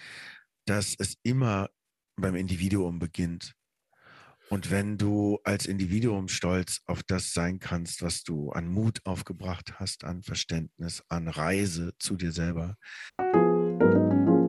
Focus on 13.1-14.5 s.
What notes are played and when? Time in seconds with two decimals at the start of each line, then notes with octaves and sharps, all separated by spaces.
13.19 F#4
13.33 F3 B3 F4 G#4
13.80 G#2 F#3 B3 A#4
13.95 D#4
14.11 C#4
14.26 F3 A#3 C#4 F4 G#4